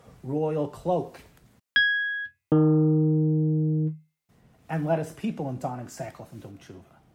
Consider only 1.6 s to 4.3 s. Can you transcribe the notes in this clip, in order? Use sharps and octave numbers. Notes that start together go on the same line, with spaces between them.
G#6
D#3